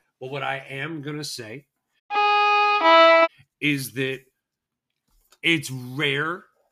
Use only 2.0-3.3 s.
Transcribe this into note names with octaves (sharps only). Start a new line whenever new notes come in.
G#4
E4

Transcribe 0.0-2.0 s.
But what I am going to say